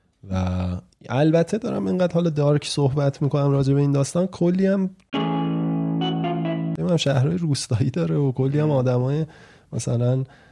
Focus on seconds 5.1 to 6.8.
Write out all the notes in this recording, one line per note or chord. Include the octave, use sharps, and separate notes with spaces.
E3 A3 C#4 G#4
F#4
F4
E4